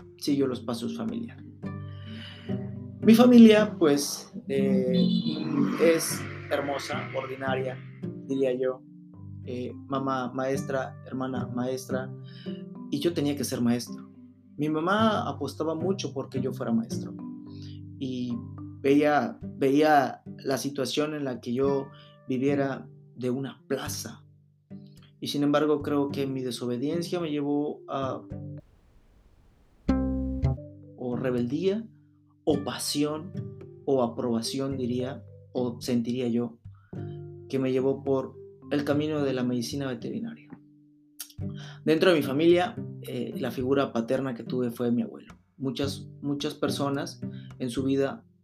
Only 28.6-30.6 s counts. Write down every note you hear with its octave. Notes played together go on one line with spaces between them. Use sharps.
C2 C4
D#2 C3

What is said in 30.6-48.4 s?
o rebeldía o pasión o aprobación diría o sentiría yo que me llevó por el camino de la medicina veterinaria. Dentro de mi familia, eh, la figura paterna que tuve fue mi abuelo muchas, muchas personas en su vida,